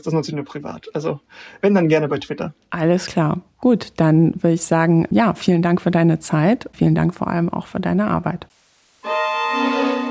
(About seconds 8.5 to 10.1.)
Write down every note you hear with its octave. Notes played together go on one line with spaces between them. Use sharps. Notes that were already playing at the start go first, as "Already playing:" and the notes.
A#4 D#5 A5 C6
B3 C#4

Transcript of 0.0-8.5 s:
Das nutze ich nur privat. Also wenn, dann gerne bei Twitter. Alles klar. Gut, dann würde ich sagen, ja, vielen Dank für deine Zeit. Vielen Dank vor allem auch für deine Arbeit.